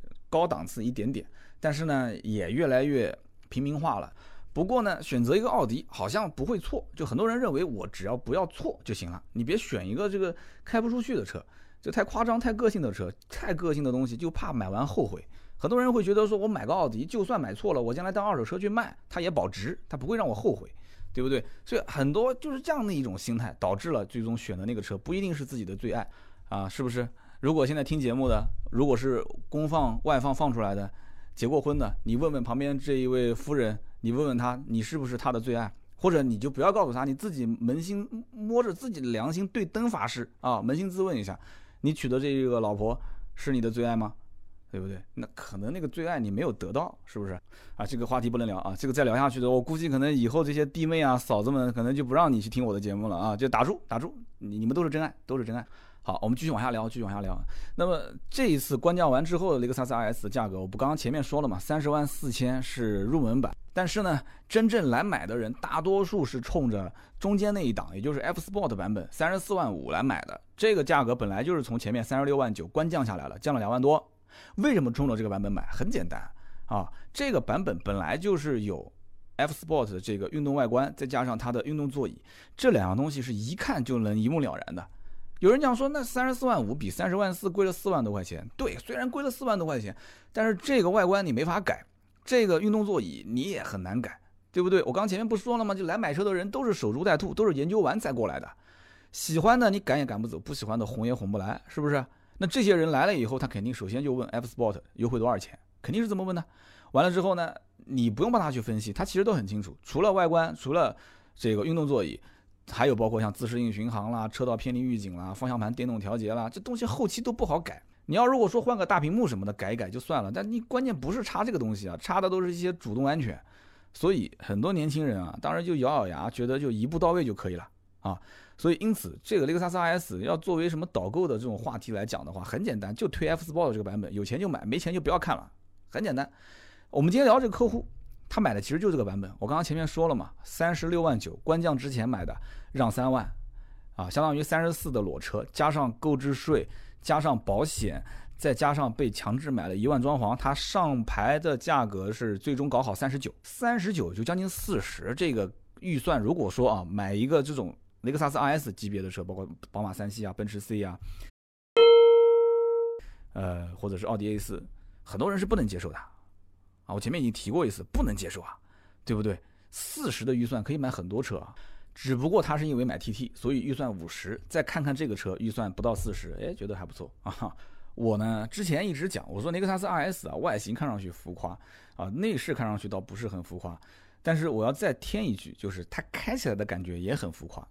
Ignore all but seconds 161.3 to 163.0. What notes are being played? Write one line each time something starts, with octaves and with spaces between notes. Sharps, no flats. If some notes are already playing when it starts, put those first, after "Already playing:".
A#4